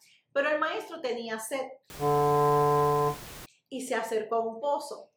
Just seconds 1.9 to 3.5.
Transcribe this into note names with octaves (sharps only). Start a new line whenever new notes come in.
D3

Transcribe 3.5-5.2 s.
y se acercó a un pozo.